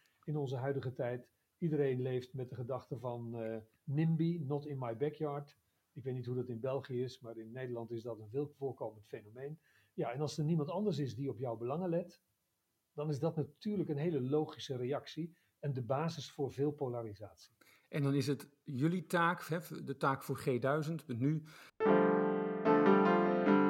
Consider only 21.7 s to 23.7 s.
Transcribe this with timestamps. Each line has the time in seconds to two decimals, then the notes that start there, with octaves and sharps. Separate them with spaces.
21.80 A4
21.85 D3 F3 G3 A3 G4
22.65 D3 F3 A3 A4
22.86 G3 G4
23.05 F3 F4
23.26 C4
23.46 D3 G3